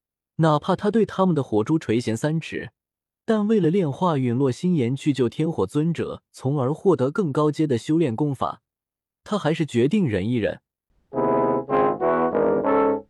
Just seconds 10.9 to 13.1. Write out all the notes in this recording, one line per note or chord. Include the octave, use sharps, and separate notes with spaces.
D#2 C3 B3 E4 G#4
G#1 C#3 C4 F4 G#4
E2 B3 E4 F#4
G#1 E2 G#3 D4 A#4
G#2 C#4 A4